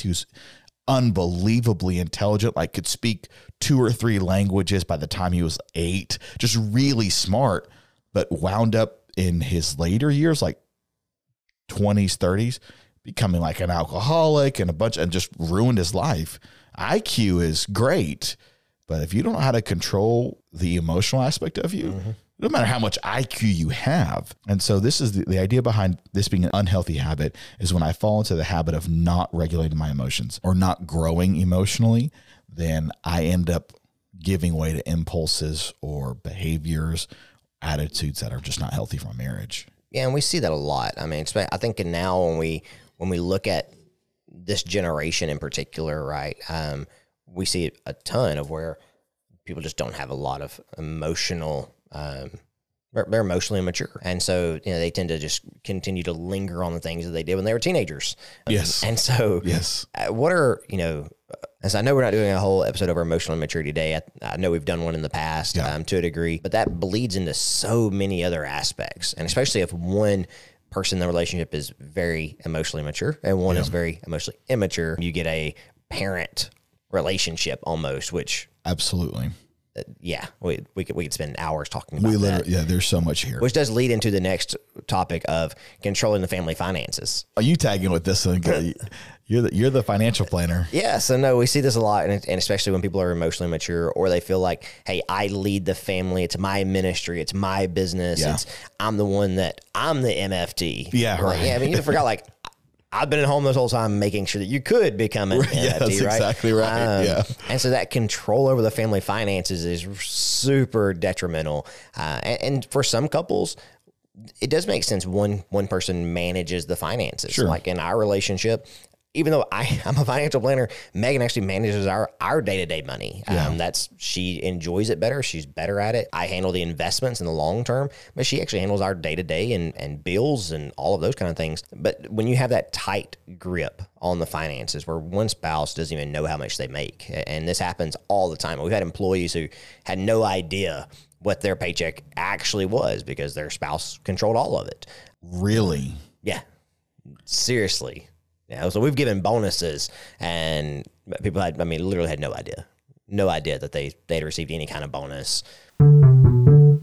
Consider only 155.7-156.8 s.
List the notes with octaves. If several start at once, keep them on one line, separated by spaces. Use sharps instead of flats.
D3
C3
B2
D3